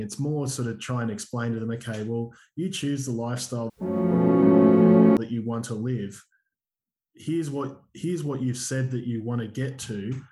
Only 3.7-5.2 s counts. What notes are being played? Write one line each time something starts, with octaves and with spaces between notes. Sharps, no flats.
F#2 F3 A3 C#4
F#2
B2
A2
G#2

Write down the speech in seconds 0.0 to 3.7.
It's more sort of try and explain to them, okay, well, you choose the lifestyle